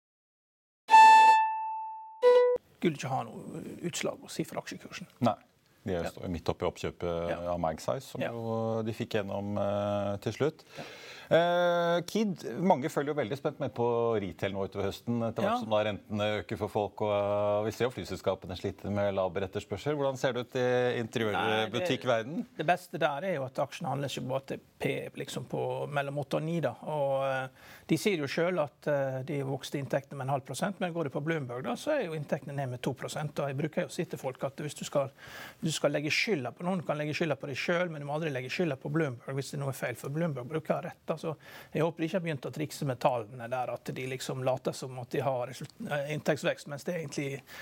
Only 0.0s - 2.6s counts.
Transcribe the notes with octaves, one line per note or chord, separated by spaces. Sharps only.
A5
B4